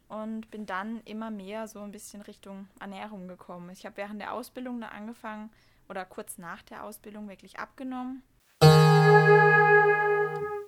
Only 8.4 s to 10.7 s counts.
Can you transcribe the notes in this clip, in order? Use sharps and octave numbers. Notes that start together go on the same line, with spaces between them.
D#3 G#4